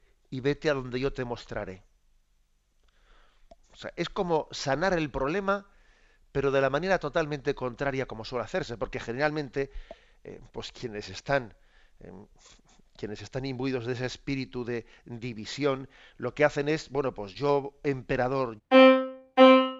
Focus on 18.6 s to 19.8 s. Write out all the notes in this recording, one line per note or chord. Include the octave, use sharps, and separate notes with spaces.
C4
C4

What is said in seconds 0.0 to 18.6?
y vete a donde yo te mostraré. O sea, es como sanar el problema, pero de la manera totalmente contraria como suele hacerse, porque generalmente, eh, pues quienes están Em, quienes están imbuidos de ese espíritu de división, lo que hacen es, bueno, pues yo emperador,